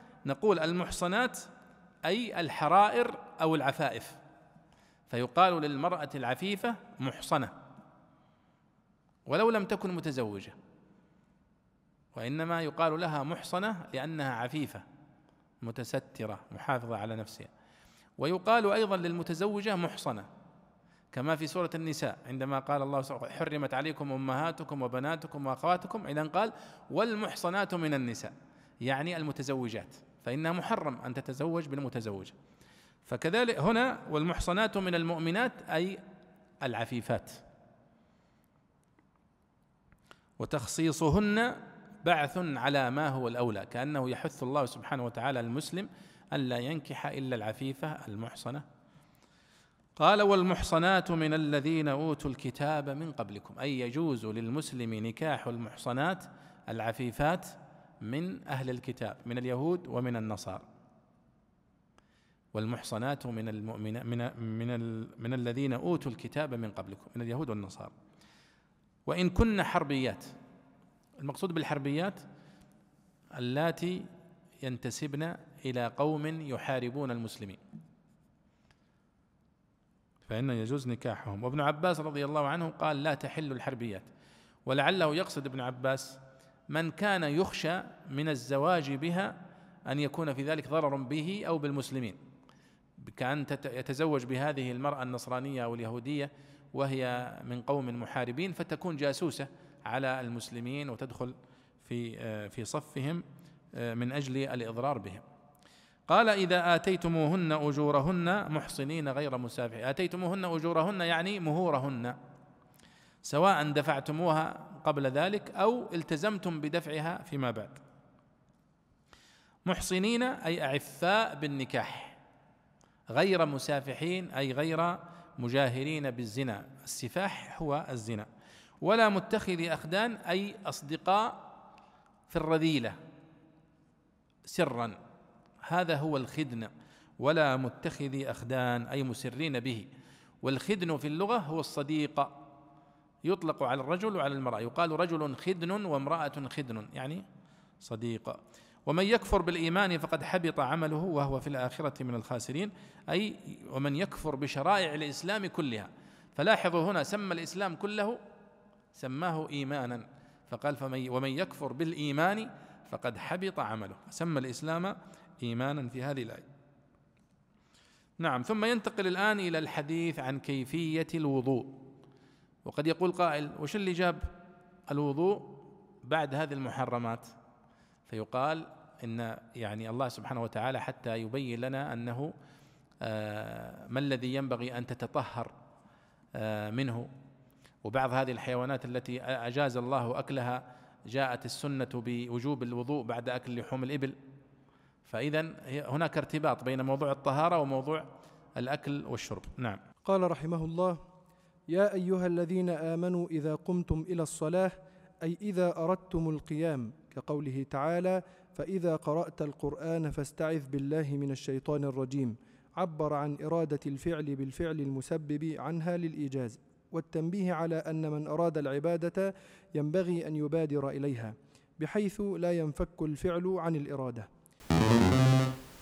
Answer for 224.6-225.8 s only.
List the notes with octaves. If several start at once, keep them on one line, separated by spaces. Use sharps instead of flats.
E2
A2
A#2
F#2
C3